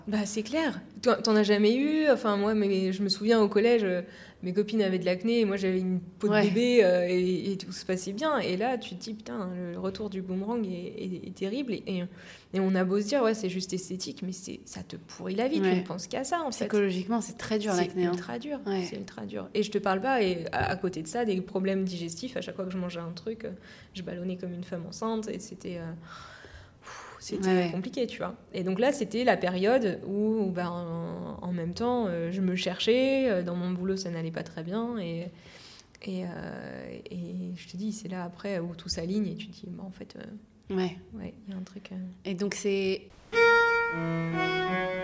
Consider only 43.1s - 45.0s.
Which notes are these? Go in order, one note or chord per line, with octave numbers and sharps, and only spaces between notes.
A#4
E3
F#4
F#3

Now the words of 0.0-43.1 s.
Bah, c'est clair. T'en as jamais eu? Enfin, moi, mais, je me souviens au collège, mes copines avaient de l'acné, et moi j'avais une peau de bébé, et, tout se passait bien. Et là, tu te dis, putain, le retour du boomerang est, terrible. Et, et, on a beau se dire, ouais, c'est juste esthétique, mais ça te pourrit la vie, tu ne penses qu'à ça en Psychologiquement, c'est très dur l'acné. C'est hein. ultra dur, c'est ultra dur. Et je te parle pas, et à, côté de ça, des problèmes digestifs, à chaque fois que je mangeais un truc, euh, je ballonnais comme une femme enceinte, et c'était... Euh, c'était compliqué, tu vois. Et donc là, c'était la période où, ben, en, même temps, euh, je me cherchais, dans mon boulot, ça n'allait pas très bien, et, et, et je te dis, c'est là après où tout s'aligne, et tu te dis, bah, en fait, Ouais. Ouais, il y a un truc. Euh. Et donc, c'est.